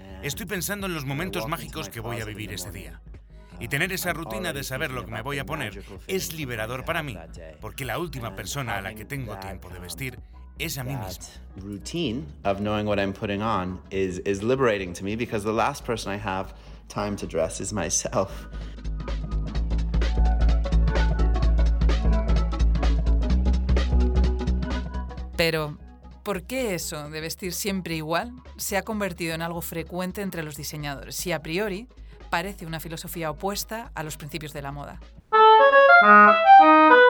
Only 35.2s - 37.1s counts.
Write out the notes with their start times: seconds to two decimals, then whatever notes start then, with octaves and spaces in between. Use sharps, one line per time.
35.33 A4
35.60 C#5
35.72 C#5
35.88 F5
36.03 G#3
36.27 E5
36.45 G5
36.60 D#4
36.90 B4